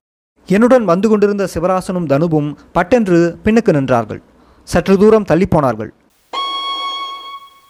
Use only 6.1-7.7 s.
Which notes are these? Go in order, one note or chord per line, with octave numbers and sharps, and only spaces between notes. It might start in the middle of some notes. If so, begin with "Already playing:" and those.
C#6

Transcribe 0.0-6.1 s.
என்னுடன் வந்து கொண்டிருந்த சிவராசனும் தனுவும் பட்டென்று பின்னுக்கு நின்றார்கள். சற்று தூரம் தள்ளி போனார்கள்.